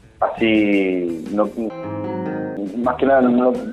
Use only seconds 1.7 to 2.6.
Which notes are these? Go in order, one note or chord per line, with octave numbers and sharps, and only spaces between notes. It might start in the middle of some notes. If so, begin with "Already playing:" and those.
Already playing: E3 C4
G#2
F#3
D#3